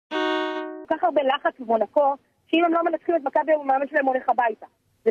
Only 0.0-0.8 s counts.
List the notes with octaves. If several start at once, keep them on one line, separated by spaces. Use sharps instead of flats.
D#4 F#4